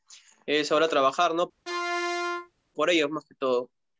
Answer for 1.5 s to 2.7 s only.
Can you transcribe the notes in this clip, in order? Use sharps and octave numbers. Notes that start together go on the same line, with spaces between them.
F4